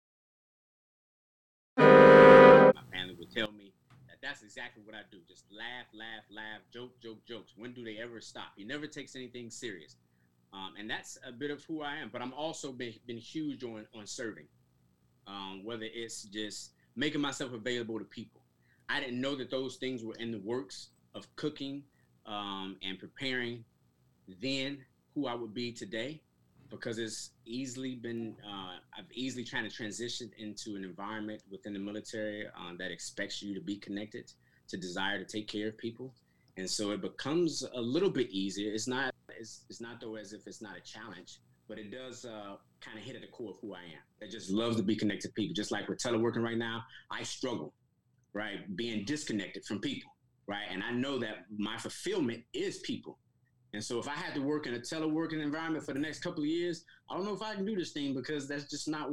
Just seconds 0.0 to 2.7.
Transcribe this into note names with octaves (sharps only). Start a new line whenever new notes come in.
D#3 G3 G#3 B3 C4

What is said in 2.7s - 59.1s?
My family would tell me that that's exactly what I do. Just laugh, laugh, laugh, joke, joke, jokes. When do they ever stop? He never takes anything serious. Um, and that's a bit of who I am. But I'm also been, been huge on, on serving, um, whether it's just making myself available to people. I didn't know that those things were in the works of cooking um, and preparing then who I would be today because it's easily been, uh, I've easily trying to transition into an environment within the military um, that expects you to be connected, to desire to take care of people. And so it becomes a little bit easier. It's not, it's, it's not though as if it's not a challenge, but it does uh, kind of hit at the core of who I am. I just love to be connected to people. Just like we're teleworking right now, I struggle, right, being disconnected from people, right? And I know that my fulfillment is people. And so if I had to work in a teleworking environment for the next couple of years, I don't know if I can do this thing because that's just not